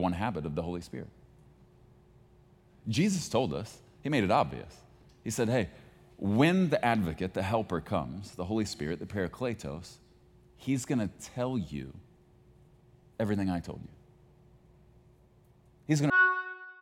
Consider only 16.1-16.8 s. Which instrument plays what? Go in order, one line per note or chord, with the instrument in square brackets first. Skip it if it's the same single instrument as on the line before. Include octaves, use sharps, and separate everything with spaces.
[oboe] F#4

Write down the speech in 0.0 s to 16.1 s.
one habit of the Holy Spirit? Jesus told us, He made it obvious. He said, Hey, when the advocate, the helper comes, the Holy Spirit, the Parakletos, He's going to tell you everything I told you. He's going